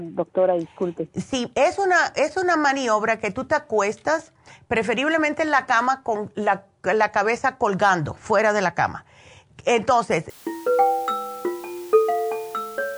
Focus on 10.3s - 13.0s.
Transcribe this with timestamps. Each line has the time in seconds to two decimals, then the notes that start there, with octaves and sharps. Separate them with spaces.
10.47 E4
10.66 B4
10.79 G5
11.08 E6
11.45 F4
11.64 A5
11.93 A4
12.08 F5
12.31 A5
12.55 E6
12.78 C#5